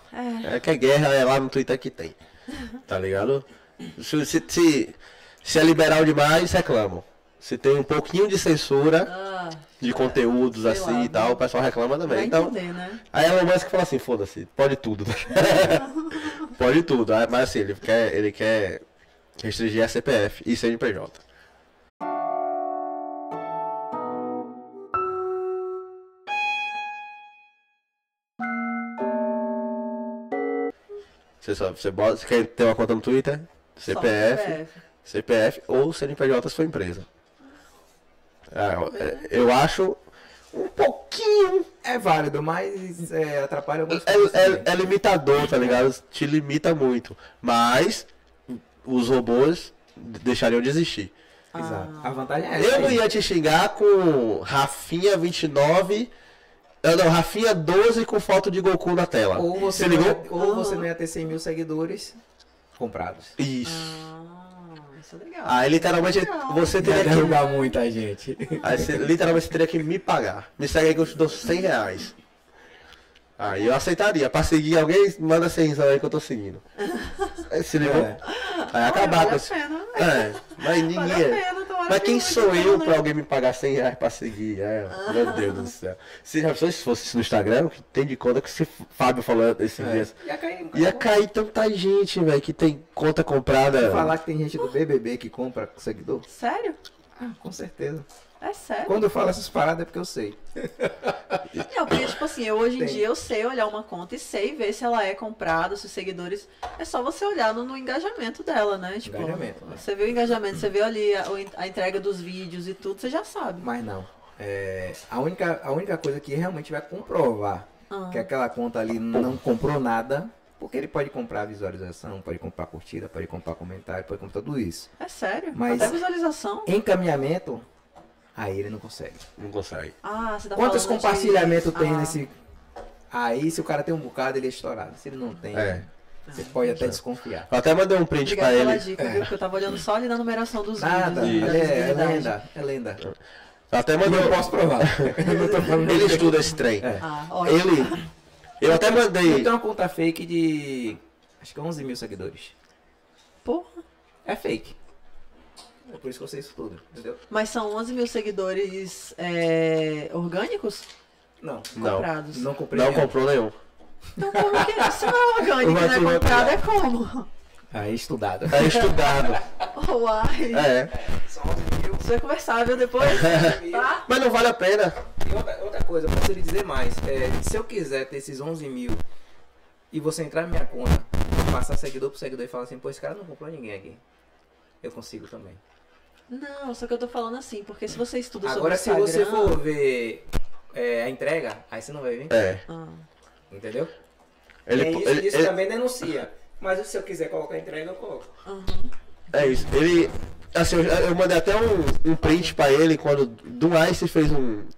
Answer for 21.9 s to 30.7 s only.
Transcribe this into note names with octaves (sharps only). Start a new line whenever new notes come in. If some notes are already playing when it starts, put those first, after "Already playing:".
D4 F#4 E5 F5
A4 E5 A5 C#6
B2 D#4
G4
F#4 E6
G#5
A#3 F#5 E6 F#6 C7
A#3 B3 G4 D5 D#5 A5
C#4 G#4 A#4 C#5 F#5 B6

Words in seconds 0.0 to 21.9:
É. É que a guerra é lá no Twitter que tem. Tá ligado? Se, se, se, se é liberal demais, reclamam. Se tem um pouquinho de censura Ah, de conteúdos sei assim lá, e tal, né? o pessoal reclama também. Então, entender, né? aí Elon Musk fala assim, foda-se, pode tudo. pode tudo. Ah, Mas assim, ele quer, ele quer restringir a CPF e CNPJ.